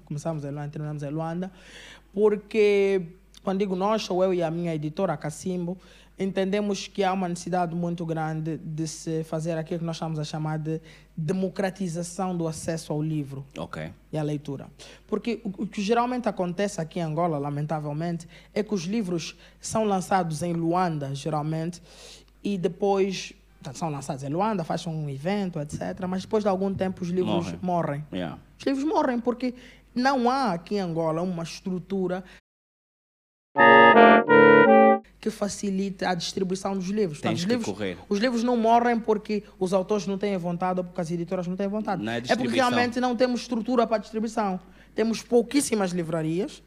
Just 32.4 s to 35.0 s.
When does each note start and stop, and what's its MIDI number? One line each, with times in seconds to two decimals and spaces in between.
33.57 33.90 46
33.57 33.90 49
33.57 33.90 68
33.57 33.90 81
33.57 33.90 82
33.93 34.17 30
33.93 34.17 57
33.93 34.17 58
33.93 34.17 62
34.28 34.63 45
34.28 34.63 50
34.28 34.63 70
34.28 34.63 71
34.65 34.92 57
34.65 34.92 61
34.65 34.92 67